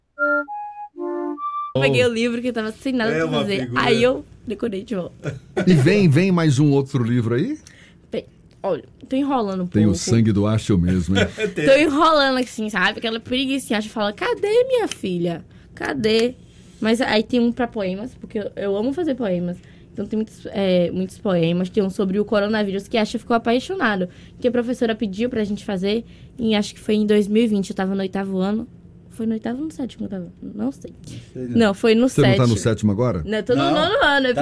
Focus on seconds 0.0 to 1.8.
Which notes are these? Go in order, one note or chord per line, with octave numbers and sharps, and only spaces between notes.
D4 D5 F6
G#5
D4 F4
D6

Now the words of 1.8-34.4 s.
bom. peguei o livro que eu tava sem nada É pra fazer. figura. Aí eu decorei de volta. E vem, vem mais um outro livro aí? Olha, tô enrolando um Tem pouco. o sangue do Acho mesmo, hein? Tô enrolando assim, sabe? Aquela preguiça acha fala, cadê minha filha? Cadê? Mas aí tem um pra poemas, porque eu, eu amo fazer poemas. Então tem muitos, é, muitos poemas. Tem um sobre o coronavírus que a Asha ficou apaixonado. Que a professora pediu pra gente fazer. E acho que foi em 2020. Eu tava no oitavo ano. Foi no oitavo ou no sétimo? que eu tava? Não sei. Não, foi no Você sétimo. não tá no sétimo agora? Não, eu tô no Não, nono ano, é tá